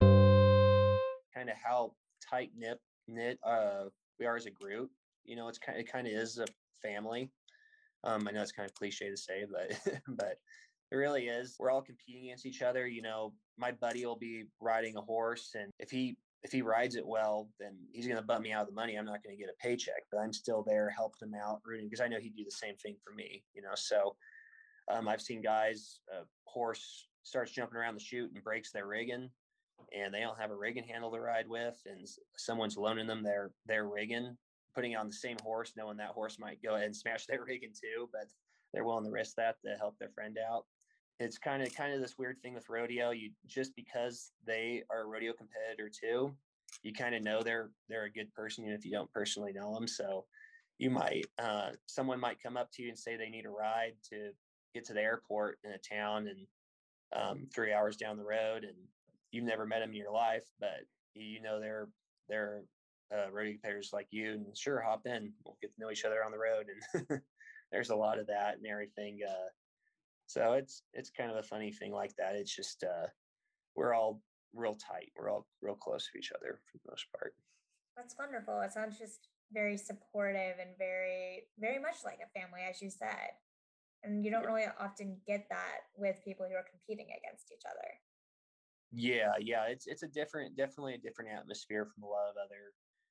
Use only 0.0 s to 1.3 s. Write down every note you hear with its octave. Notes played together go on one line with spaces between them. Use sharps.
G2 C5